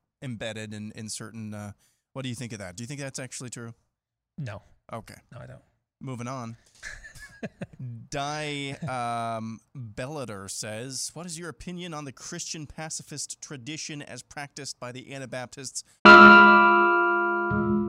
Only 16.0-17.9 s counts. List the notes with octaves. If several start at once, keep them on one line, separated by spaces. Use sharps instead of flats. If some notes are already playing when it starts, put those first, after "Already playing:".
G#3 F4 B5 D6 E6 F6